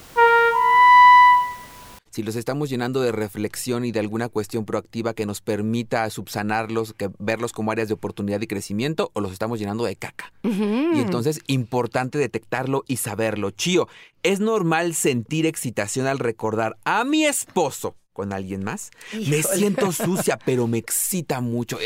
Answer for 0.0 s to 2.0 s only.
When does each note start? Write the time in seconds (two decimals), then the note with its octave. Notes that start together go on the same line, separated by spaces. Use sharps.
0.17 A#4
0.56 B5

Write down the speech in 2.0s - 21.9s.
si los estamos llenando de reflexión y de alguna cuestión proactiva que nos permita subsanarlos, que verlos como áreas de oportunidad y crecimiento, o los estamos llenando de caca. Y entonces, importante detectarlo y saberlo. Chío, ¿es normal sentir excitación al recordar a mi esposo con alguien más. Me siento sucia, pero me excita mucho.